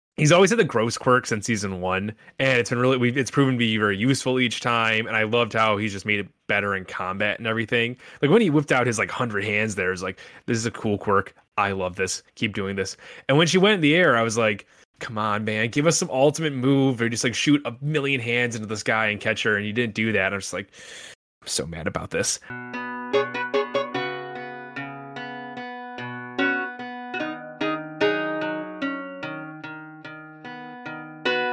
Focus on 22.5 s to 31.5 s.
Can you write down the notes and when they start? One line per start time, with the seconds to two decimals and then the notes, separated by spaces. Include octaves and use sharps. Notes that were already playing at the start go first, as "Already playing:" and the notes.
Already playing: B2
22.73 B3
23.13 B2 G#4 C#5
23.34 F#4 B4
23.54 B3 G#4 C#5
23.74 G#4 C#5
23.94 C#3 F#4 B4
24.35 B3
24.76 C#3
25.16 B3
25.57 B3
25.98 B2
26.38 B3 C#4 F#4
26.79 B3
27.14 F#4
27.19 D#3 D#4
27.61 D#3 D#4 G#4
28.00 F#3 D#4 G#4
28.41 F#3
28.82 C#4
29.23 D#3
29.64 D#3
30.04 D#3
30.44 B3
30.86 D#3
31.25 B3 F#4 B4